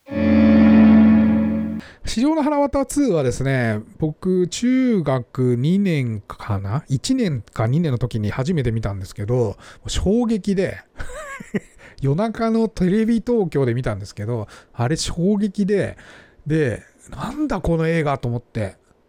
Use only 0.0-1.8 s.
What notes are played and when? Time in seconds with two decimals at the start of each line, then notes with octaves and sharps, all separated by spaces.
0.11 F2 A2 C#4 D4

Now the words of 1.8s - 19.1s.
市場の腹渡2はですね、僕、中学2年かな ?1 年か2年の時に初めて見たんですけど、衝撃で夜中のテレビ東京で見たんですけど、あれ衝撃で、で、なんだこの映画と思って、